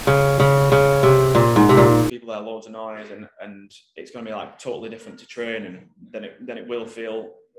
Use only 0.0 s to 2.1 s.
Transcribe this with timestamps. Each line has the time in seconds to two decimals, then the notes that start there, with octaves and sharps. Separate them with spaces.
0.07 C#3
0.40 C#3
0.72 C#3
1.03 C3
1.35 A#2
1.56 G#2
1.69 C3
1.77 A#2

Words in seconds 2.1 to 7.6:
people there loads of noise and and it's going to be like totally different to training then it then it will feel